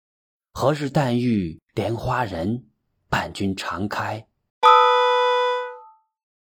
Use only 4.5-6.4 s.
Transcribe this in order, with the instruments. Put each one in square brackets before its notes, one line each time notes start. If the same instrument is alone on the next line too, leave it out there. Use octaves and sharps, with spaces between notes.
[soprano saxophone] B4 [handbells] A5 D#6 E6